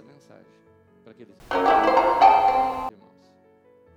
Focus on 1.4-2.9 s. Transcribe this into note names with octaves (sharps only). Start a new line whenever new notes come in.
F#3 C#4 A#4
A3 E4 G4
E4 C5
F4 A#5
G#4 G5 A5
C4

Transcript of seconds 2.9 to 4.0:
irmãos.